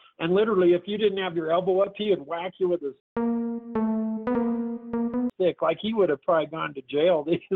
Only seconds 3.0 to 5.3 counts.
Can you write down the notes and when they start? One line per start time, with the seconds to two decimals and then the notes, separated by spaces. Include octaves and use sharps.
3.17 A#3
3.75 A3
4.27 B3
4.35 A#3
4.93 A#3
5.14 B3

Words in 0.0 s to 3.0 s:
and literally if you didn't have your elbow up, he would whack you with a